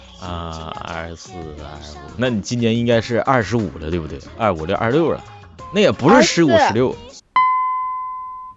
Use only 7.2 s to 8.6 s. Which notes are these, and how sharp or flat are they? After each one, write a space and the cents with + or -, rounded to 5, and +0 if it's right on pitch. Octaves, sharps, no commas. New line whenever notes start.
C6 -45